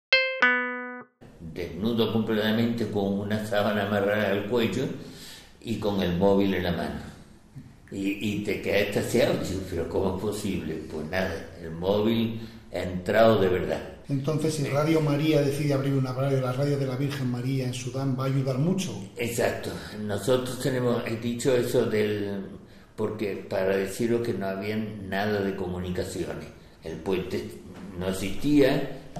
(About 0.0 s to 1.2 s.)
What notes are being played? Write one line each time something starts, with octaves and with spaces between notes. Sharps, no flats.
C5
B3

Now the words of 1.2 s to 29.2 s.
desnudos completamente, con una sábana amarrada al cuello y con el móvil en la mano. Y, y te quedas extasiado, pero ¿cómo es posible? Pues nada, el móvil ha entrado de verdad. Entonces, si Radio María decide abrir una radio, la radio de la Virgen María en Sudán, ¿va a ayudar mucho? Exacto. Nosotros tenemos, he dicho eso del, porque para deciros que no había nada de comunicaciones. El puente no existía,